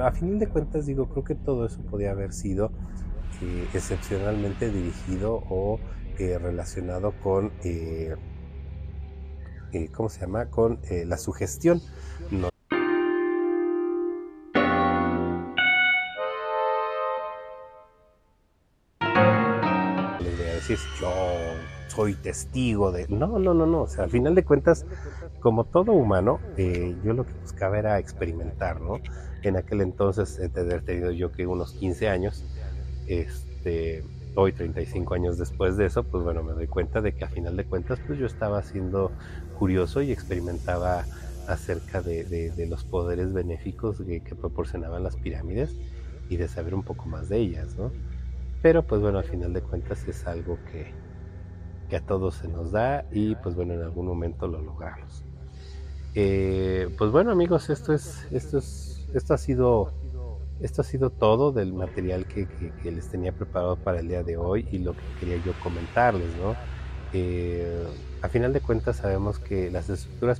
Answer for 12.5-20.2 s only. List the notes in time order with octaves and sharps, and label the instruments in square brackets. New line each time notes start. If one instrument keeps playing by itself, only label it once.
[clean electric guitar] D#4 F4 G4
[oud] F2 C#5 [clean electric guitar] B3 D4 G4
[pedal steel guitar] F#5
[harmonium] A4 C5 D#5
[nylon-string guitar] E4 F4 E5 [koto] A#4
[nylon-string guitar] A2 F3 F#3 [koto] C#4 F#4 G#4
[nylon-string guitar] D2 G2 A#2
[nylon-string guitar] F#2 E5 [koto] D#4 G5
[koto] G3